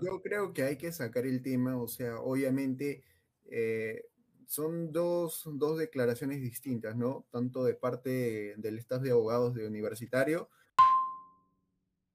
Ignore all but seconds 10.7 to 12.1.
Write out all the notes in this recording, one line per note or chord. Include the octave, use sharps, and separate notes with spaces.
C6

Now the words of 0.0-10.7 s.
Yo creo que hay que sacar el tema, o sea, obviamente eh, son dos, dos declaraciones distintas, ¿no? Tanto de parte del staff de abogados de universitario